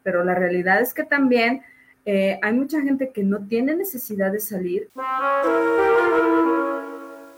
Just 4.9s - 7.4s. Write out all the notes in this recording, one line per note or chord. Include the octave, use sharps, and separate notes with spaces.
C4
C#4
E4 A#4 C5
G4
F4
E4
C#4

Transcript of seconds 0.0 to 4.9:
Pero la realidad es que también eh, hay mucha gente que no tiene necesidad de salir